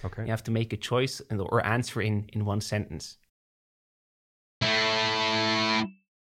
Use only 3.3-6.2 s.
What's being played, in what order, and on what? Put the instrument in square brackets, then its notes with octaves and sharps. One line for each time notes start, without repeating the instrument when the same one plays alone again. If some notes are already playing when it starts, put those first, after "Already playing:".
[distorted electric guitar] A3 E4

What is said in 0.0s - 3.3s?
Okay. You have to make a choice and, or answer in, in one sentence.